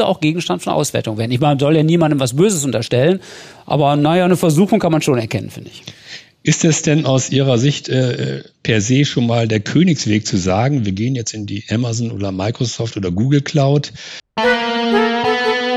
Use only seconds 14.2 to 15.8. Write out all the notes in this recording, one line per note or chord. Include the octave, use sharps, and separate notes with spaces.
A3
A#3 B4
G#4
A4
B3 A4
A4